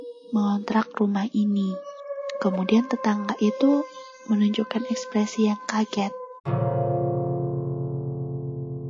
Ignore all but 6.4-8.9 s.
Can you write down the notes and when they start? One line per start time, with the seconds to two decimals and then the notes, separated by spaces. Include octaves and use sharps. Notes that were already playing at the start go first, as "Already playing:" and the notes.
6.45 F1 A#2 C#3